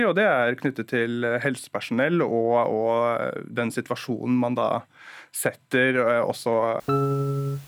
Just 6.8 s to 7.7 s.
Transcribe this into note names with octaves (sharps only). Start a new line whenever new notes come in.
C#3 E6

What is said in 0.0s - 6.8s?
og Det er knyttet til helsepersonell og, og den situasjonen man da setter eh, også